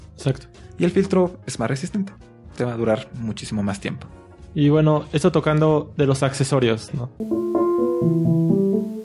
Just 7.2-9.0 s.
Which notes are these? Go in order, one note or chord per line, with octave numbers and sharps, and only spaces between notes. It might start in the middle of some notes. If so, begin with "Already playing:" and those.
Already playing: A3
F4
F4
B3
E3
E3
G3
A3